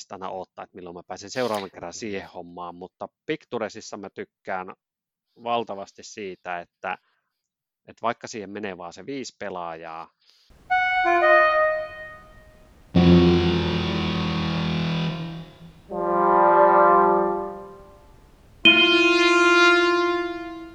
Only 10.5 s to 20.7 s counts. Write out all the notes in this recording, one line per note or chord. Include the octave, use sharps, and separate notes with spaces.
F#5
F4
D#5
F2 E3 F#4
F3 G3
E4 F4 D#7 G7